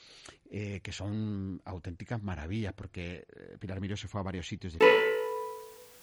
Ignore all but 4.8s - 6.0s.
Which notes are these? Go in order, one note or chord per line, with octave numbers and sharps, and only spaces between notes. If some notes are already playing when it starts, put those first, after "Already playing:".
A4 B4